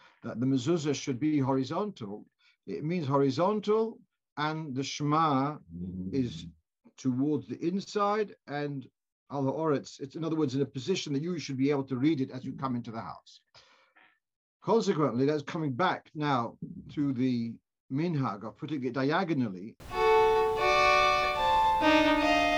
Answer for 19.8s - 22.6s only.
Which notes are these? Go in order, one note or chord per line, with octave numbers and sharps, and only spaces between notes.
F#4 A4
F#4 D5
C5 A5
D4 D#4
D#5 F5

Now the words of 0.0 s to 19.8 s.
that the mezuzah should be horizontal, it means horizontal and the Shema is towards the inside and al or it's, it's in other words in a position that you should be able to read it as you come into the house. Consequently, that's coming back now to the minhag of putting it diagonally.